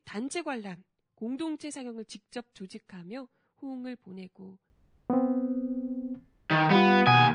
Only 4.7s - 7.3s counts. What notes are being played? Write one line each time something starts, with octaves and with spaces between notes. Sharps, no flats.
B3 C4
D#3
G3 B3 F4
D#2 B2 F#5 G#5 D#6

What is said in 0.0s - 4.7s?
단체 관람, 공동체 상영을 직접 조직하며 호응을 보내고